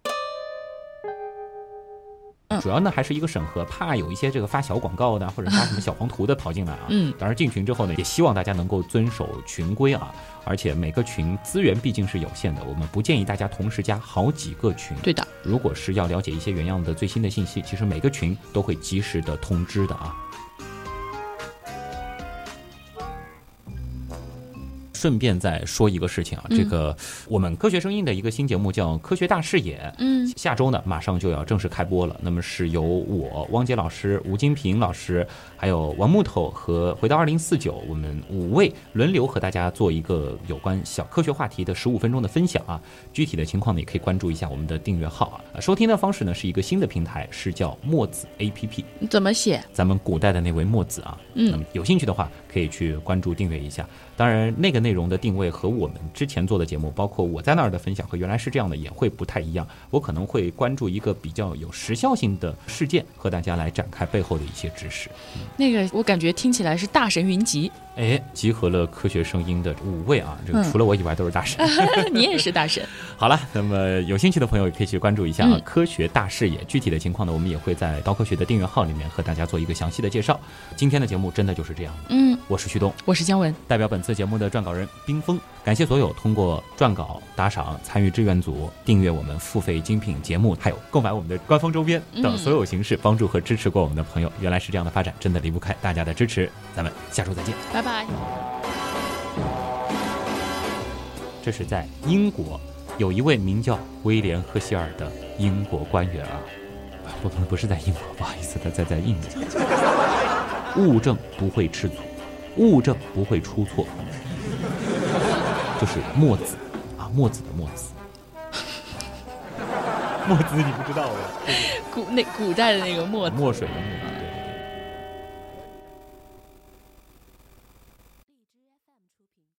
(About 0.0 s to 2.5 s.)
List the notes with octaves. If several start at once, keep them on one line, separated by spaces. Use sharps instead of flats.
C5 D5 D#5
G#4 G5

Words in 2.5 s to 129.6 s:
嗯主要呢还是一个审核，怕有一些这个发小广告的或者发什么小黄图的跑进来啊。嗯当然进群之后呢，也希望大家能够遵守群规啊。而且每个群资源毕竟是有限的，我们不建议大家同时加好几个群。对的，如果是要了解一些原样的最新的信息，其实每个群都会及时的通知的啊。顺便再说一个事情啊，嗯这个我们科学声音的一个新节目叫《科学大视野》，嗯，下周呢马上就要正式开播了。那么是由我汪杰老师、吴金平老师，还有王木头和回到二零四九，我们五位轮流和大家做一个有关小科学话题的十五分钟的分享啊。具体的情况呢，也可以关注一下我们的订阅号啊。收听的方式呢是一个新的平台，是叫墨子 APP。怎么写？咱们古代的那位墨子啊，嗯那么有兴趣的话可以去关注订阅一下。当然，那个内容的定位和我们之前做的节目，包括我在那儿的分享和原来是这样的，也会不太一样。我可能会关注一个比较有时效性的事件，和大家来展开背后的一些知识。那个我感觉听起来是大神云集，哎，集合了科学声音的五位啊，这个嗯除了我以外都是大神。你也是大神。好了，那么有兴趣的朋友也可以去关注一下啊，嗯科学大视野。具体的情况呢，我们也会在刀科学的订阅号里面和大家做一个详细的介绍。今天的节目真的就是这样，嗯，我是旭东。我是姜文。代表本次节目的撰稿人冰峰，感谢所有通过撰稿、打赏、参与志愿组、订阅我们付费精品节目，还有购买我们的官方周边等所有形式帮助和支持过我们的朋友。原来是这样的发展，真的离不开大家的支持。咱们下周再见。拜拜。这是在英国，有一位名叫威廉·赫希尔的英国官员啊，啊不不不是在英国，不好意思，他在在印度。物证不会吃醋，物证不会出错，就是墨子啊，墨子的墨子。墨子你不知道吧？古那古代的那个墨墨水的墨。